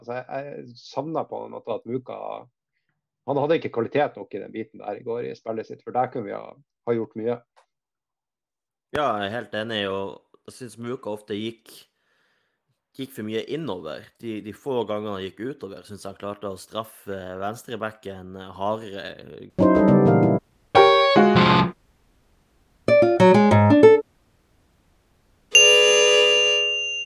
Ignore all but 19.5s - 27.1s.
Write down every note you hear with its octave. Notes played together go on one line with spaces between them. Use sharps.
F#3 C#4 D#4 E4 C5
G3 D#4 A4 D#5
C#3 G3 B3 D5
A#2 E3 A#4 F5
E4
G4 A#4 C#5 G5
G#3 F4 F#4
C2 F3
D5
F4
F#3
G#3
G#2
D4
A4
G#4 B4 D5 F7